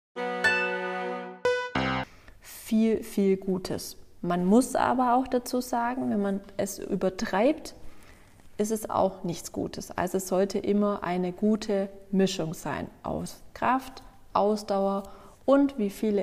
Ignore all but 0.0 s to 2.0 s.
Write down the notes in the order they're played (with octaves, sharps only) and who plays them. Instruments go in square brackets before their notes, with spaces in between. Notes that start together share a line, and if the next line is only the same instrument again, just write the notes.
[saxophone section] F#3 B3
[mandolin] A5 [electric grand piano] F#6
[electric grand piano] B4
[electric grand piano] C2 [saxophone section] C4